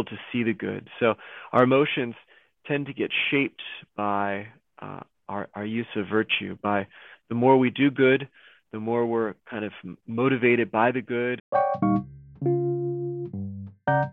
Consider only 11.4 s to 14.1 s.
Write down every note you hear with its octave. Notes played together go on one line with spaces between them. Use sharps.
C#5 D5 F#5 G5 C#6
D2 A#2 G3 D#4 F5 C#6
C#2
C#3 F4
G2
C2 C#3 D5 F#5 A#5 G6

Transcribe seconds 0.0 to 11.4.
to see the good. So our emotions tend to get shaped by uh, our, our use of virtue by the more we do good, the more we're kind of motivated by the good,